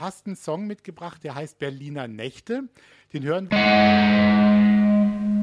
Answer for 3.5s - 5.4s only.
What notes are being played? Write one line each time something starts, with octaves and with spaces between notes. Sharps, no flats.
G#3 F#5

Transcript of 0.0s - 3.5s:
hast einen Song mitgebracht, der heißt Berliner Nächte. Den hören